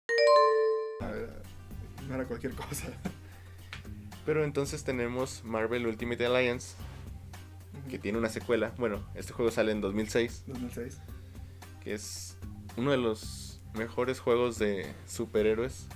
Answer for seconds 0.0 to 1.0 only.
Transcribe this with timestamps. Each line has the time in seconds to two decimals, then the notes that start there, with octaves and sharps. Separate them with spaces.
0.09 A#4
0.18 D5
0.27 C6
0.36 A4